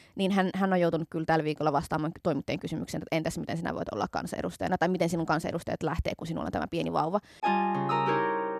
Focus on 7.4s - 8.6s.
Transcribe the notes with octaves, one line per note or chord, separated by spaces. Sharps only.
G3 F4 D#5 G#5 A5
C#3
A#4 A#5 D#6 E6
D#4 E4 G4 A#4 C5 C#5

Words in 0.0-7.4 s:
niin hän, hän on joutunut kyllä tällä viikolla vastaamaan toimittajien kysymykseen, että entäs miten sinä voit olla kansanedustajana, tai miten sinun kansanedustajat lähtee, kun sinulla on tämä pieni vauva,